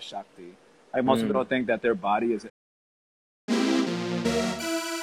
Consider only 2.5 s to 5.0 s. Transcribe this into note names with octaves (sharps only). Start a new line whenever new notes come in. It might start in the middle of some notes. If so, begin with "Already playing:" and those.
G#3 A#3 C4 E4 G4
A#2 F3
D#2 F#3 A#3 A#4 E5
E4 E5 F#6 D7